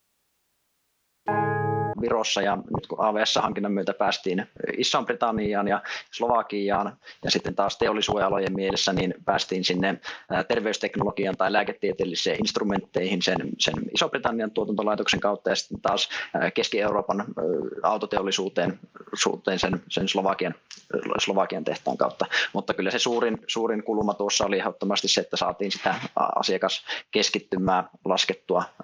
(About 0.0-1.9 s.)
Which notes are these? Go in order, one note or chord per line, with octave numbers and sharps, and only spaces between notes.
A2 D3 G#3 G#5